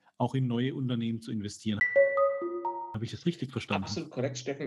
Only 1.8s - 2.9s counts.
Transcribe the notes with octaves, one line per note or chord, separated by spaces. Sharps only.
B6
C#5
D#6
F4
A#5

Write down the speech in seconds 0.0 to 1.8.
auch in neue Unternehmen zu investieren.